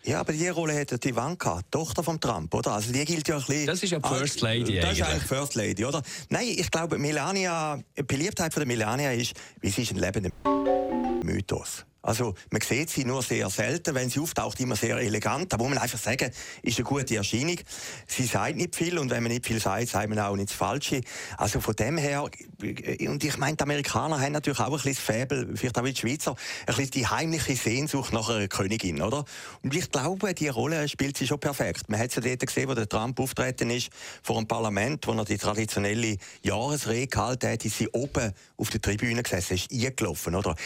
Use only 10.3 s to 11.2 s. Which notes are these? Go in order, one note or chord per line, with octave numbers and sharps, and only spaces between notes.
C#4 G4 D5 A5 C#6
G4 C5 C#5 F#5
B3 E4
F4 G5